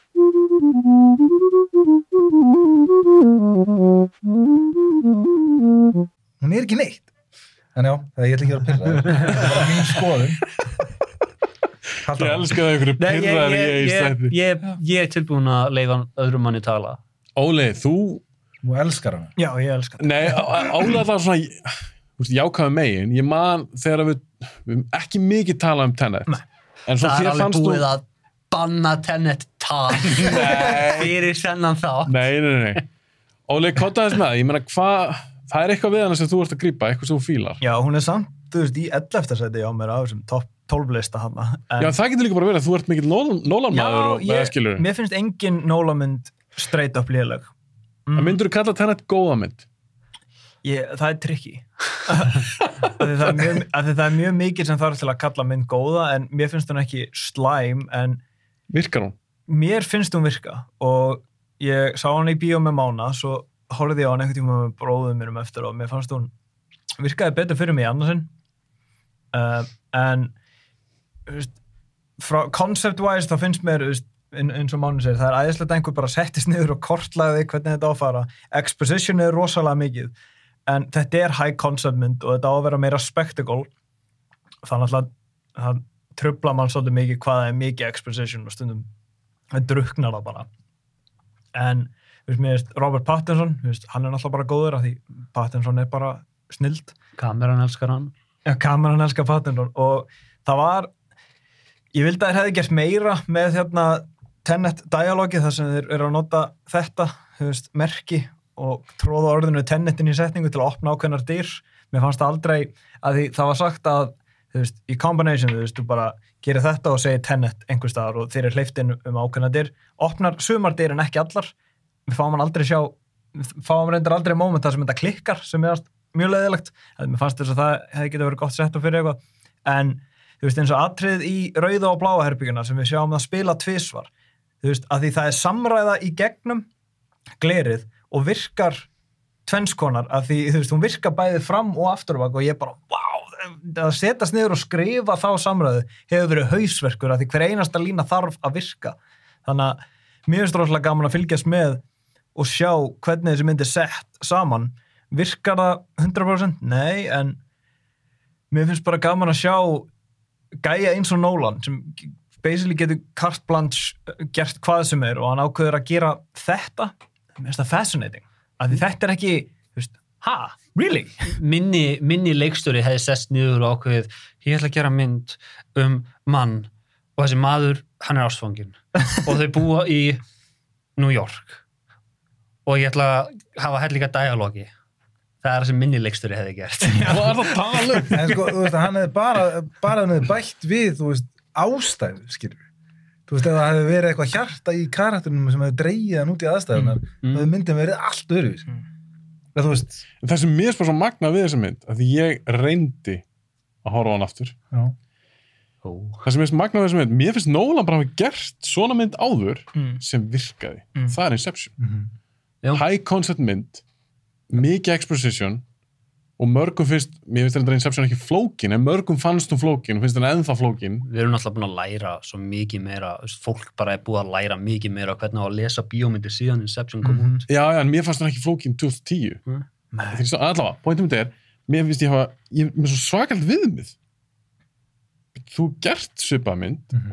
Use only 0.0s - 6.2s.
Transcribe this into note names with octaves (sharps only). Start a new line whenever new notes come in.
F4
F4
F4
D4
B3
B3
D4
F4
F#4
F#4
F4
D#4
F#4
F4
D#4
B3
F4
D#4
D4
F#4
F4
A#3
G#3
F#3
G#3
F#3
G#3
A#3
D4
D#4
F4
D#4
A#3
G#3
F4
D#4
D4
A#3
F3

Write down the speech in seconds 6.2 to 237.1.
hún er ekki neitt. En já, það ég ætla ekki að vera pyrra. Það er bara mín skoðun. Ég elska það einhverju Nei, ég, ég, ég, ég, ég er tilbúin að leifa öðrum manni tala Óli, þú, Þú elskar hana. Já, ég elska það nei, Óli er það svona, þú veist, jákvæða megin. Ég man þegar við, við ekki mikið talað um Tenet. Nei. En svo það er þér alveg fannst búið að banna tennet tal fyrir sennan þá Nei, nei, nei, nei. Óli, kottaðis með það. Ég meina, hvað, það er eitthvað við hana sem þú ert að grípa, eitthvað sem þú fílar. Já, hún er samt, þú veist, í 11. seti á mér á þessum topp 12 lista hann Já, það getur líka bara verið að þú ert mikill og með skilur. mér finnst engin Nólamynd straight up léleg Það myndur þú kalla Tenet góða mynd? ég, það er því það er, það er mjög mikið sem þarf til að kalla mynd góða en mér finnst hún ekki slæm en Virkar hún? mér finnst hún virka og ég sá hann í bíó með Mána svo horfði ég á hann einhvern tíma með bróðum mínum eftir og mér fannst hún virkaði betur fyrir mig annarsinn uh, en concept-wise þá finnst mér eins og Máni segir, það er æðislegt að einhver bara settist niður og kortlaði hvernig þetta á að fara. Exposition er rosalega mikið en þetta er high concept mynd og þetta á að vera meira spectacle. Þannig að það trubla mann svolítið mikið hvað það er mikið exposition og stundum það druknar það bara. En veist, Robert Pattinson, veist, hann er náttúrulega bara góður af því Pattinson er bara snild. Kameran elskar hann. Já, kameran elskar Pattinson og það var ég vildi að þeir hefði gert meira með hérna Tenet dialogið þar sem þeir eru að nota þetta, veist, merki og tróða orðinu Tenetin í setningu til að opna ákveðnar dyr. Mér fannst það aldrei að því það var sagt að veist, í combination, þú veist, þú bara gerir þetta og segir Tenet einhver staðar og þeir eru hleyftin um ákveðnar dyr, opnar sumar dyr en ekki allar, við fáum hann aldrei sjá fáum reyndar aldrei moment þar sem þetta klikkar sem er mjög leðilegt mér fannst þess að það hefði getið verið gott sett fyrir eitthvað. En þú veist eins og atrið í rauða og bláa herbygguna sem við sjáum að spila tvisvar þú veist að því það er samræða í gegnum glerið og virkar tvennskonar að því þú veist hún virkar bæðið fram og afturbak og ég bara wow, að setjast niður og skrifa þá samræðu hefur verið hausverkur að því hver einasta lína þarf að virka. Þannig að finnst rosalega gaman að fylgjast með og sjá hvernig þessi mynd er sett saman virkar það 100%? Nei, en mér finnst bara gaman að sjá gæja eins og Nolan sem basically getur carte blanche gert hvað sem er og hann ákveður að gera þetta, mér finnst það fascinating af því þetta er ekki, þú veist ha, really? minni, minni leikstjóri hefði sest niður og ákveðið ég ætla að gera mynd um mann og þessi maður, hann er ástfangin og þau búa í New York og ég ætla að hafa hellinga dialogi það er það sem minni leikstjóri hefði gert er það að um? en sko, þú veist, hann hefði bara, bara hann hefði bætt við, þú veist, ástæðu, skilur Þú veist, ef það hefði verið eitthvað hjarta í karakterinum sem hefði dreigið hann út í aðstæðunar, Mm. þá hefði myndin verið allt öðruvís. Mm. Mm. Þú veist, Það sem mér spara svo magna við þessa mynd, að því ég reyndi að horfa á hann aftur. já, Ó. Það sem mér finnst magna við þessa mynd, mér finnst Nolan bara hafa gert svona mynd áður Mm. sem virkaði. Mm. Það er Inception. Já. High concept mynd, mikið exposition og mörgum finnst, mér finnst þetta Inception ekki flókin, en mörgum fannst hún flókin og finnst henni ennþá flókin. við erum náttúrulega búin að læra svo mikið meira fólk bara er búið að læra mikið meira hvernig á að lesa bíómyndir síðan Inception kom Mhm. út Já, já, en mér fannst hún ekki flókin 2010. Mm. Allavega, pointum þetta er, mér finnst ég hafa, ég er með svo svakalt viðmið. Þú gert svipað mynd Mhm.